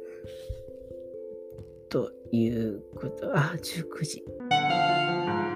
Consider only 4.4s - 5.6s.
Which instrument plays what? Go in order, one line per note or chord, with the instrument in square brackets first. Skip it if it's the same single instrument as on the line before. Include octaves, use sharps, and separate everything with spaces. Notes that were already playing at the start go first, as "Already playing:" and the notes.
Already playing: [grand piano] B3
[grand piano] D3 [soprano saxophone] F#5
[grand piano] F3 [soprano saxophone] F5
[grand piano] F4
F3
G#2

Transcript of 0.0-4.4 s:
いうこと。あ、19時